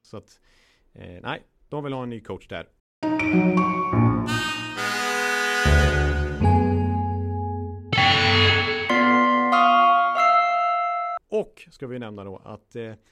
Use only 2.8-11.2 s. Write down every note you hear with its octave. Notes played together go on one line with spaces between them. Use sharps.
D#4
D7
F#3
C#6
A#1
D#4
G#3 B3
D2
F#2 A3 B3 G#4 G#5
A4 G5
B3 F4 D5 C6 B6 C7
F5 C#6 D#6 F6
E5 F5 E6 C7